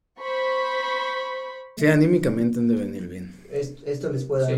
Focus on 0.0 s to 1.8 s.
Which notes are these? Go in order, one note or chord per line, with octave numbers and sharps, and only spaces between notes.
C5 B5 C#6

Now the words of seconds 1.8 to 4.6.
Sí, anímicamente han de venir bien. Est- Esto les puede dar Sí.